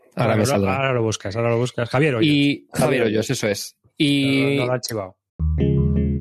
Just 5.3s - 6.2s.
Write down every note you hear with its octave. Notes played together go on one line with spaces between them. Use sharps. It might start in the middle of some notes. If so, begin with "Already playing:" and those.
D#2
C#3 F3 G#3
D#2
C#3 F3 G#3